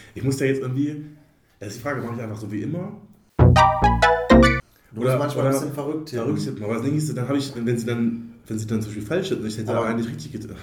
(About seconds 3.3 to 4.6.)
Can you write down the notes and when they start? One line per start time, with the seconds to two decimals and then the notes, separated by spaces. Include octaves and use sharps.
3.39 B1 F2 B2
3.56 D#5 G5 A#5 B5 D6
3.82 A#1 G#5 B5
4.02 B4 E5 F#5 G#5 F#6 A6
4.30 B1 C3 A#3 E4 C5 A#6
4.43 D6 F#6 A6 B6 C#7 D7